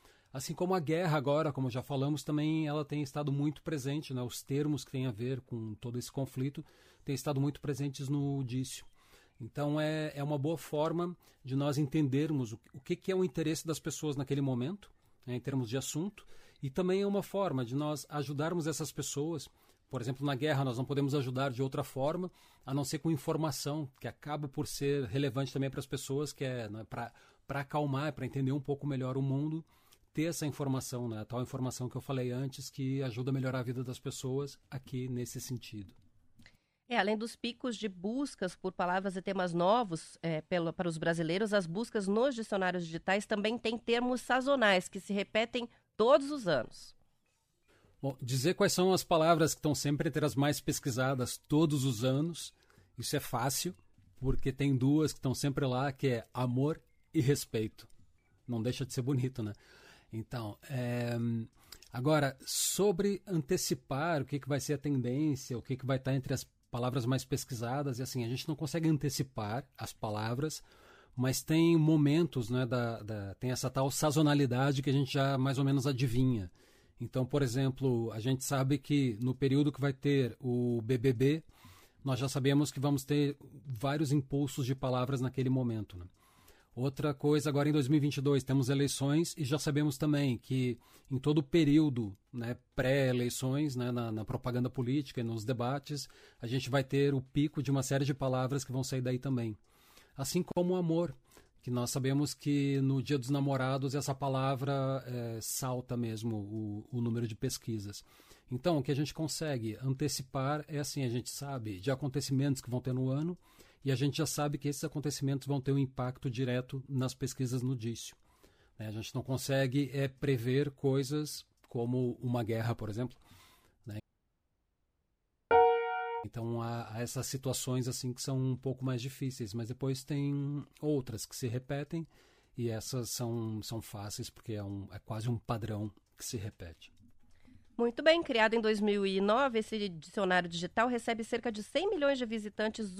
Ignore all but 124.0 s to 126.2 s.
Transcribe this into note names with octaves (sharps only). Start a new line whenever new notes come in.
A#4 F#5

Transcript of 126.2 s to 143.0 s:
Então há, há, essas situações assim que são um pouco mais difíceis, mas depois tem outras que se repetem e essas são, são fáceis porque é, um, é quase um padrão que se repete. Muito bem, criado em 2009, esse dicionário digital recebe cerca de 100 milhões de visitantes